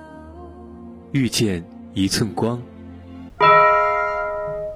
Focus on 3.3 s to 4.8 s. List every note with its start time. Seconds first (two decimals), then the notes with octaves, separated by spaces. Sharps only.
3.41 G#4 D#5 F5 B5 E6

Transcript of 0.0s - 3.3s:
遇见一寸光，